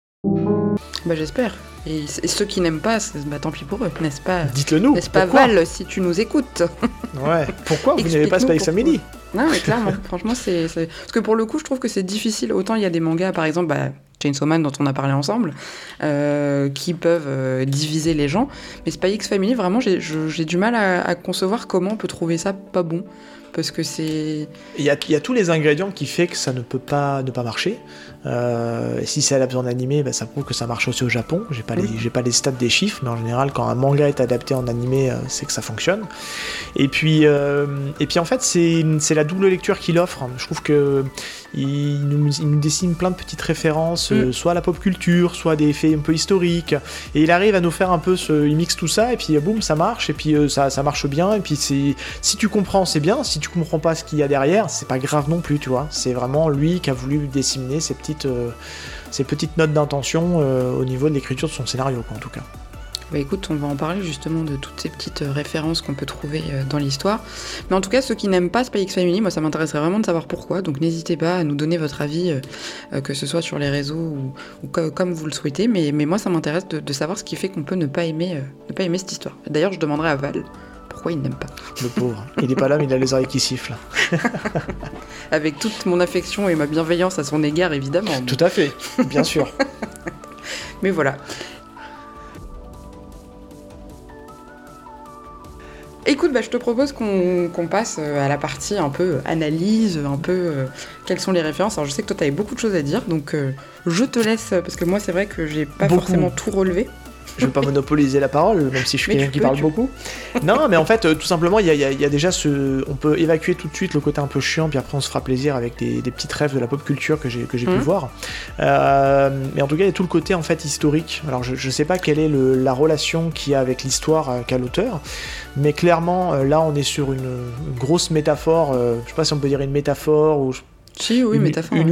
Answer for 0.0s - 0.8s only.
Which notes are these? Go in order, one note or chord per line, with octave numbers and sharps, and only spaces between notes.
G#2 E3 G3
G#3